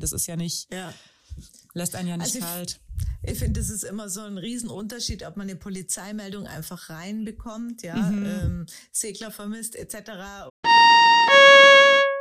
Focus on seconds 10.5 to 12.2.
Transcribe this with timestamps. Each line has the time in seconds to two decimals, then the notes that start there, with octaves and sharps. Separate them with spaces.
10.66 A#5
11.30 C#5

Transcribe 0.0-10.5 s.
Das ist ja nicht, ja. Lässt einen ja nicht also kalt. Ich finde, es ist immer so ein Riesenunterschied, ob man eine Polizeimeldung einfach reinbekommt, ja, mhm. ähm, Segler vermisst etc.